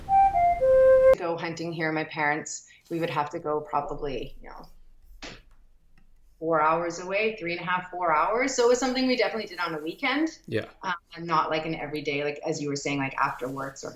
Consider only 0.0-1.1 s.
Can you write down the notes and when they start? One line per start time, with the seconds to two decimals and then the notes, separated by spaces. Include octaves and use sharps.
0.09 G5
0.34 F5
0.60 C5